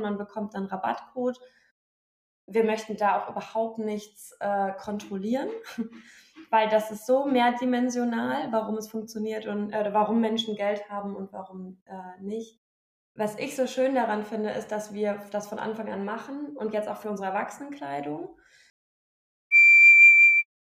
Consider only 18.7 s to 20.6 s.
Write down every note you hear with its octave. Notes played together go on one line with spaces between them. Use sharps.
D7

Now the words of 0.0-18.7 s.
man bekommt dann Rabattcode. Wir möchten da auch überhaupt nichts äh, kontrollieren, weil das ist so mehrdimensional, warum es funktioniert und äh, warum Menschen Geld haben und warum äh, nicht. was ich so schön daran finde, ist, dass wir das von Anfang an machen und jetzt auch für unsere Erwachsenenkleidung